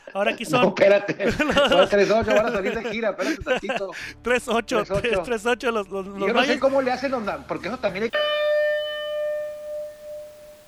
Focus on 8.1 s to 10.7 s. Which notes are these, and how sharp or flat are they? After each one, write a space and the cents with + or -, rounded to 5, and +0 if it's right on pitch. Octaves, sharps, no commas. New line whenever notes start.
D5 +35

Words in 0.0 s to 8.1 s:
Ahora aquí No, son espérate, son 3-8, van a salir de gira, espérate tantito. 3-8, 3-8. 3-8 los, los, los Yo no sé cómo le hacen los porque eso también hay